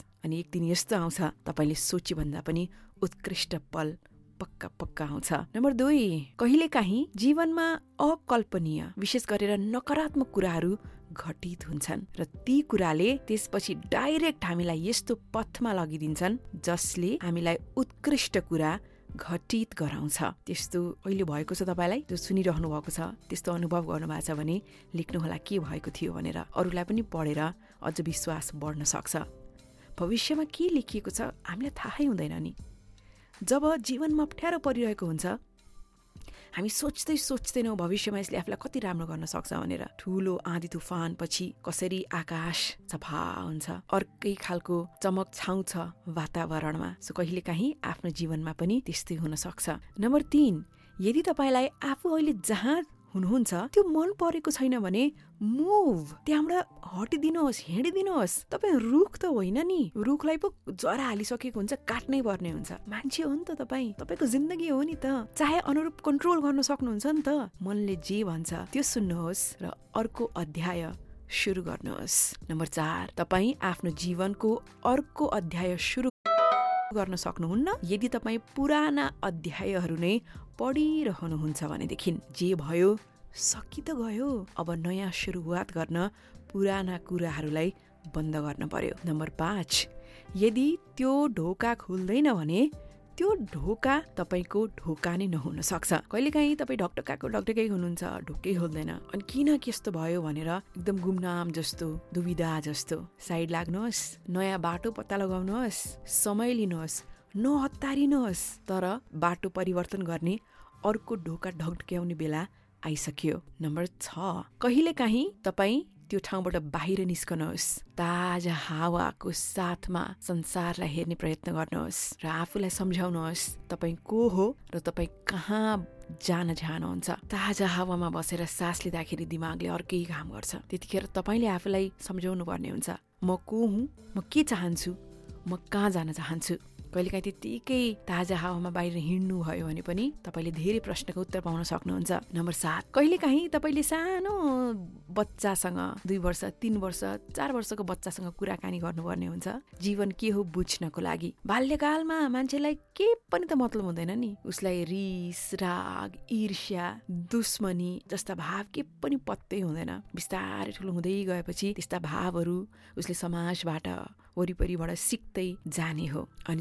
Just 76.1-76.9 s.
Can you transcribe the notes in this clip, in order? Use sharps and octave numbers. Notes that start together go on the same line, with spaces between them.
E5
B4 D#5
F#5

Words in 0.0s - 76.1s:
अनि एक दिन यस्तो आउँछ तपाईँले सोचेभन्दा पनि उत्कृष्ट पल पक्का पक्का आउँछ। नम्बर दुई कहिले काहीँ जीवनमा अकल्पनीय विशेष गरेर नकारात्मक कुराहरू घटित हुन्छन् र ती कुराले त्यसपछि डाइरेक्ट हामीलाई यस्तो पथमा लगिदिन्छन् जसले हामीलाई उत्कृष्ट कुरा घटित गराउँछ। त्यस्तो अहिले भएको छ तपाईँलाई? जो सुनिरहनु भएको छ त्यस्तो अनुभव गर्नु भएको छ भने लेख्नुहोला के भएको थियो भनेर। अरूलाई पनि पढेर अझ विश्वास बढ्न सक्छ। भविष्यमा के लेखिएको छ हामीलाई थाहै हुँदैन नि। जब जीवनमा अप्ठ्यारो परिरहेको हुन्छ हामी सोच्दै सोच्दैनौँ भविष्यमा यसले आफूलाई कति राम्रो गर्न सक्छ भनेर ठुलो आँधी तुफान पछि कसरी आकाश सफा हुन्छ अर्कै खालको चमक छाउँछ वातावरणमा। सो कहिले काहीँ आफ्नो जीवनमा पनि त्यस्तै हुन सक्छ। नम्बर तिन यदि तपाईँलाई आफू अहिले जहाँ हुनुहुन्छ त्यो मन परेको छैन भने मुभ त्यहाँबाट हटिदिनुहोस् हिँडिदिनुहोस्। तपाईँ रुख त होइन नि। रुखलाई पो जरा हालिसकेको हुन्छ काट्नै पर्ने हुन्छ। मान्छे हो नि त तपाईँ। तपाईँको जिन्दगी हो नि त। चाहे अनुरूप कन्ट्रोल गर्न सक्नुहुन्छ नि त। मनले जे भन्छ त्यो सुन्नुहोस् र अर्को अध्याय सुरु गर्नुहोस्। नम्बर चार तपाईँ आफ्नो जीवनको अर्को अध्याय सुरु